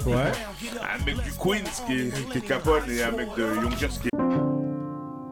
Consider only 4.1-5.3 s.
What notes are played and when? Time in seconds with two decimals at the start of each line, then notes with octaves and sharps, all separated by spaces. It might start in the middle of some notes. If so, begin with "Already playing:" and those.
4.13 D4
4.18 F3 C4
4.35 D3